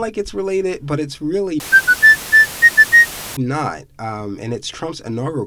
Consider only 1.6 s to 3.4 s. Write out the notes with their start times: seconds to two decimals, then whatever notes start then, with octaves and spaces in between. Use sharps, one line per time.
1.72 G6
1.88 F#6
2.03 A6
2.33 A6
2.62 A#6
2.77 A6
2.92 A#6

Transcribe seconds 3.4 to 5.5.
not. Um, and it's Trump's inaugural